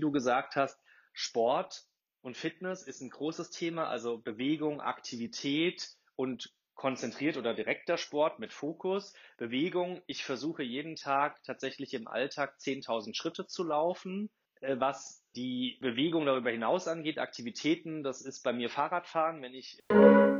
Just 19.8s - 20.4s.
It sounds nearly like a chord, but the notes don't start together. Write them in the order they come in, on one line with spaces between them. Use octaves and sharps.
G#3 A#4 C#4 B4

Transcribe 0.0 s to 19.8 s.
du gesagt hast, Sport und Fitness ist ein großes Thema, also Bewegung, Aktivität und konzentriert oder direkter Sport mit Fokus. Bewegung, ich versuche jeden Tag tatsächlich im Alltag 10.000 Schritte zu laufen, äh, was die Bewegung darüber hinaus angeht, Aktivitäten, das ist bei mir Fahrradfahren. Wenn ich